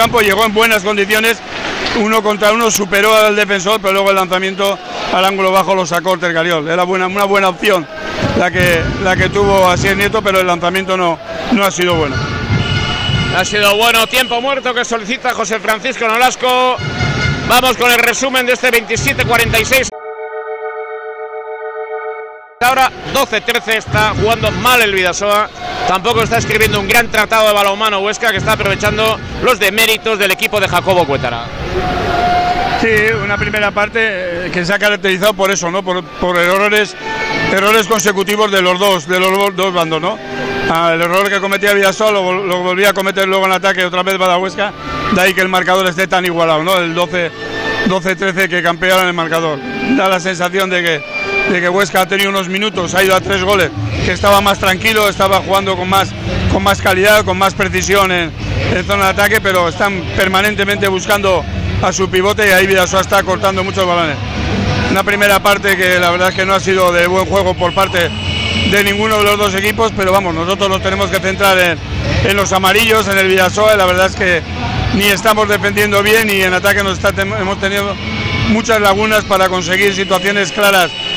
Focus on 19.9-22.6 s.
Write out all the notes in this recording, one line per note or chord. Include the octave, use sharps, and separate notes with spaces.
A4 D#5 F#5